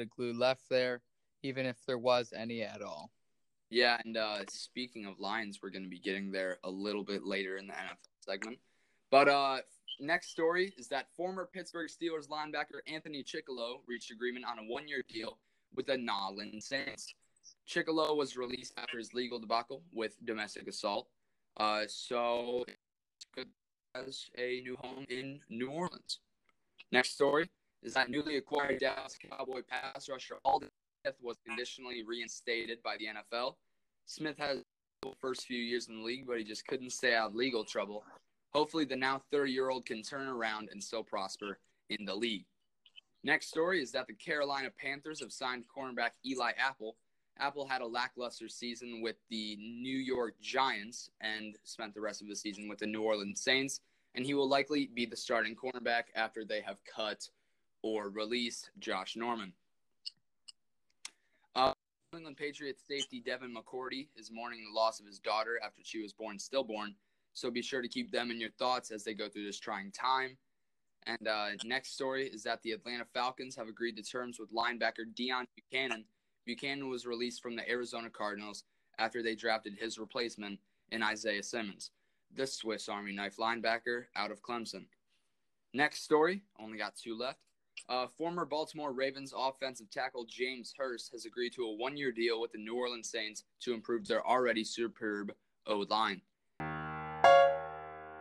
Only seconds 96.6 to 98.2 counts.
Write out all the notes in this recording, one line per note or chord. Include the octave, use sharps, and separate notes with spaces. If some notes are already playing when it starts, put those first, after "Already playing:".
Already playing: D#2 D#3
C#5 F5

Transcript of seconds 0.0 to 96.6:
of glue left there, even if there was any at all. Yeah, and uh, speaking of Lions, we're going to be getting there a little bit later in the NFL segment. But uh, next story is that former Pittsburgh Steelers linebacker Anthony Chickillo reached agreement on a one-year deal with the New Orleans Saints. Chickillo was released after his legal debacle with domestic assault. Uh, so has a new home in New Orleans. Next story is that newly acquired Dallas Cowboy pass rusher Aldon Smith was conditionally reinstated by the NFL. Smith has the first few years in the league, but he just couldn't stay out of legal trouble. Hopefully, the now 30 year old can turn around and still prosper in the league. Next story is that the Carolina Panthers have signed cornerback Eli Apple Apple had a lackluster season with the New York Giants and spent the rest of the season with the New Orleans Saints, and he will likely be the starting cornerback after they have cut or released Josh Norman. Uh, England Patriots safety Devin McCourty is mourning the loss of his daughter after she was born stillborn, so be sure to keep them in your thoughts as they go through this trying time. And uh, next story is that the Atlanta Falcons have agreed to terms with linebacker Deone Bucannon. Bucannon was released from the Arizona Cardinals after they drafted his replacement in Isaiah Simmons, the Swiss Army knife linebacker out of Clemson. Next story, only got two left. Uh, former Baltimore Ravens offensive tackle James Hurst has agreed to a one year deal with the New Orleans Saints to improve their already superb O line.